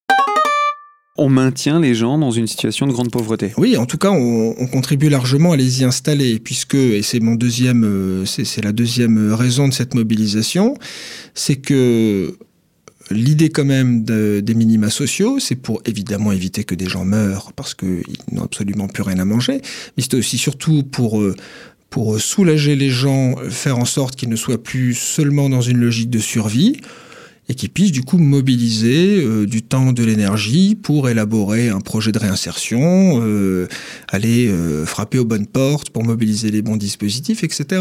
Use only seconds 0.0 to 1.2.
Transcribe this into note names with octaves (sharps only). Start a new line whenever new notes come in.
G5
C#5
G#4
D#5
D5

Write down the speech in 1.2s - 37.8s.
on maintient les gens dans une situation de grande pauvreté. Oui, en tout cas, on, contribue largement à les y installer, puisque, et c'est mon deuxième, euh, c'est la deuxième raison de cette mobilisation, c'est que L'idée quand même des minima sociaux, c'est pour évidemment éviter que des gens meurent parce qu'ils n'ont absolument plus rien à manger, mais c'est aussi surtout pour euh, pour soulager les gens, faire en sorte qu'ils ne soient plus seulement dans une logique de survie, et qui puissent du coup mobiliser euh, du temps, de l'énergie pour élaborer un projet de réinsertion, euh, aller euh, frapper aux bonnes portes pour mobiliser les bons dispositifs, etc.